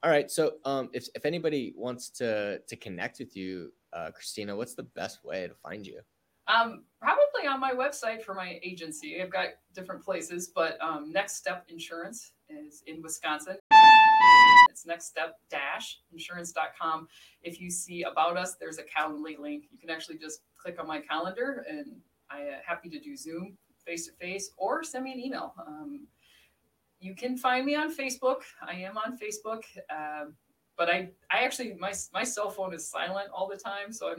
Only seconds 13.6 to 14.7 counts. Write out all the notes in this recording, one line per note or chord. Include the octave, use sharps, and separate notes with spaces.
A5
B5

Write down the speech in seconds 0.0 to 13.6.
All right, so um, if if anybody wants to to connect with you, uh, Kristina, what's the best way to find you? Um, probably on my website for my agency. I've got different places, but um, Next Step Insurance is in Wisconsin.